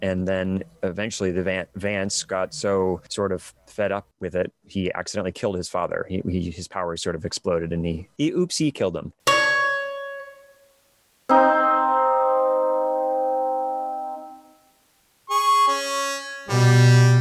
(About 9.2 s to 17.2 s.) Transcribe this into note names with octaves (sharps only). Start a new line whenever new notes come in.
C#5
C4 D#4
G#4 C#6
C#4
B2 G3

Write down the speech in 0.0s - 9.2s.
And then eventually, the Van- Vance got so sort of fed up with it, he accidentally killed his father. He, he, his powers sort of exploded, and he, he oops, he killed him.